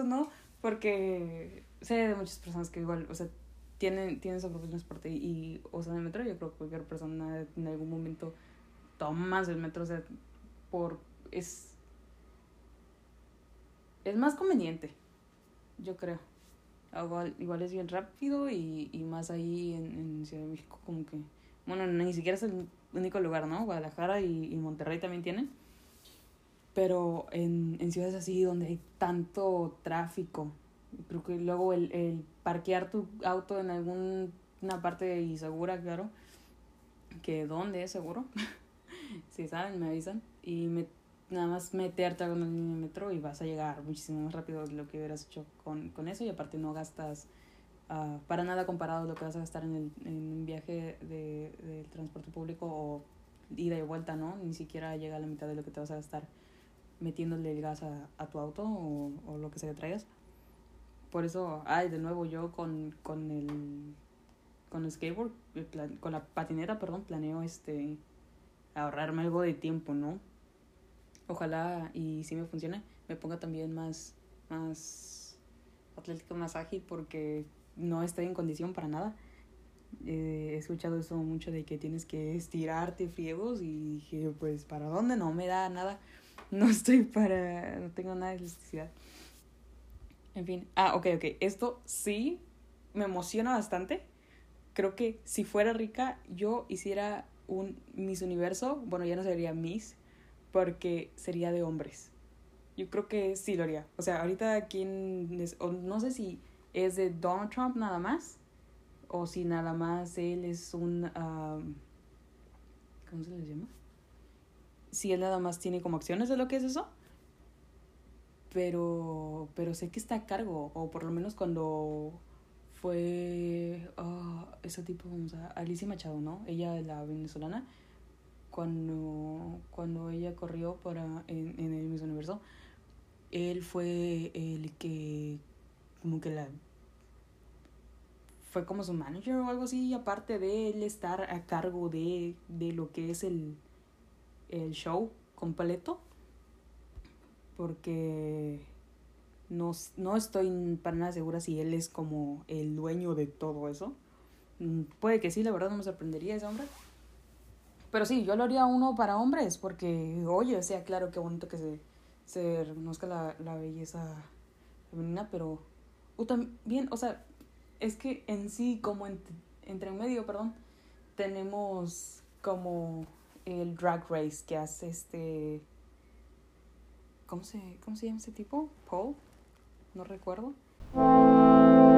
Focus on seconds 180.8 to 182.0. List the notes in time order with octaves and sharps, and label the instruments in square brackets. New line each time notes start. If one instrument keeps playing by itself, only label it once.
[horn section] E3 A3 C4